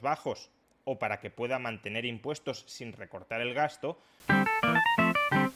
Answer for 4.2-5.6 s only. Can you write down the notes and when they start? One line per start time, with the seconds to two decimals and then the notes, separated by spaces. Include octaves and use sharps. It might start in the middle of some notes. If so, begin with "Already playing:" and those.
4.29 D3 G3 C4 G4
4.46 A4
4.63 E3 A#3 D5
4.75 A5
4.86 A#5
4.98 F3 A3 C4 E5
5.15 D5
5.31 D3 G3 C4 G4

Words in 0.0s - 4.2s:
bajos o para que pueda mantener impuestos sin recortar el gasto,